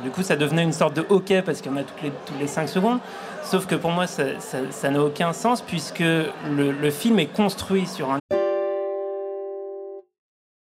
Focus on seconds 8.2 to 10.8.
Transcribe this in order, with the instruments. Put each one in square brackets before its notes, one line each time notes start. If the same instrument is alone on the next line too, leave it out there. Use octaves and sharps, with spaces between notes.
[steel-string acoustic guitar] F4 G4 D5